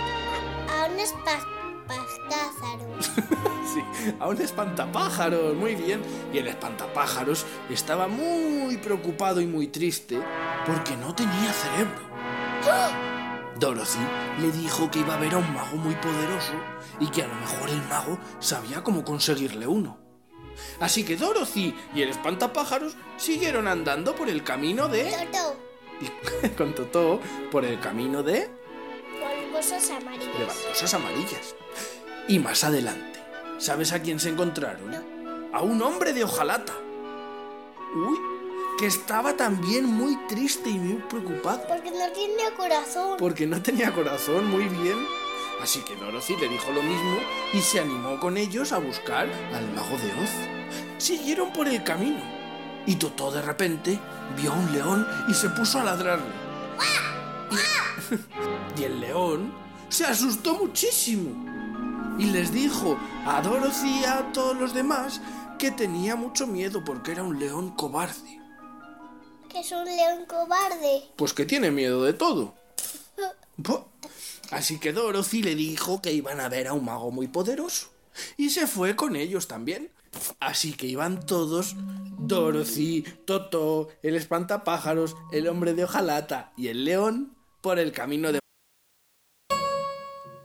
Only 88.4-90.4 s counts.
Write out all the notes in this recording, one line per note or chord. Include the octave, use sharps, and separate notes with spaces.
C#5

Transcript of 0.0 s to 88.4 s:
A un espantapájaro. Sí, a un espantapájaros, muy bien. Y el espantapájaros estaba muy preocupado y muy triste porque no tenía cerebro. Dorothy le dijo que iba a ver a un mago muy poderoso y que a lo mejor el mago sabía cómo conseguirle uno. Así que Dorothy y el espantapájaros siguieron andando por el camino de... Toto. con Totó, por el camino de... De amarillas. amarillas. Y más adelante, ¿sabes a quién se encontraron? A un hombre de hojalata. Uy, que estaba también muy triste y muy preocupado. Porque no tiene corazón. Porque no tenía corazón, muy bien. Así que Dorothy le dijo lo mismo y se animó con ellos a buscar al mago de Oz. Siguieron por el camino y Totó de repente vio a un león y se puso a ladrarle. Y, y el león se asustó muchísimo y les dijo a Dorothy y a todos los demás que tenía mucho miedo porque era un león cobarde. Que es un león cobarde. Pues que tiene miedo de todo. Así que Dorothy le dijo que iban a ver a un mago muy poderoso. Y se fue con ellos también. Así que iban todos, Dorothy, Toto, el espantapájaros, el hombre de hojalata y el león, por el camino de